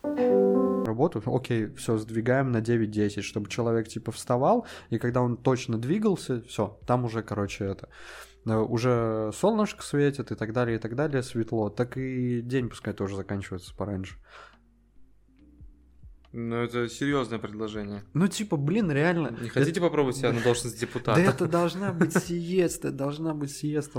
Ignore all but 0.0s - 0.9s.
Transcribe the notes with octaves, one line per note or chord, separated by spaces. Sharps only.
D4
B3
G3
C4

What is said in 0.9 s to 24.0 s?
работу, окей, все, сдвигаем на 9-10, чтобы человек, типа, вставал, и когда он точно двигался, все, там уже, короче, это, э, уже солнышко светит и так далее, и так далее, светло, так и день пускай тоже заканчивается пораньше. Ну, это серьезное предложение. Ну, типа, блин, реально. Не хотите попробовать себя на должность депутата? Да это должна быть сиеста, должна быть сиеста.